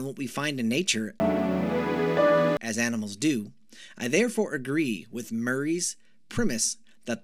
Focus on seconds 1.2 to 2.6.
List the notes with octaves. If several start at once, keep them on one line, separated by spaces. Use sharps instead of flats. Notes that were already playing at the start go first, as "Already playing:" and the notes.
Already playing: E2 C#3 F#3 A3 D4 E5
E3 B3 D4 G#4 B4
D5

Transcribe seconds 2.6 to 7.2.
as animals do, I therefore agree with Murray's premise that